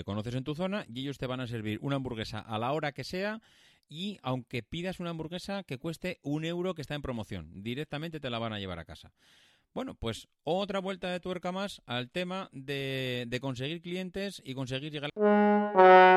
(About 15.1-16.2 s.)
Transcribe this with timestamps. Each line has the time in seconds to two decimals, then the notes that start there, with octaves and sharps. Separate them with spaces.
15.19 G#3
15.75 F#3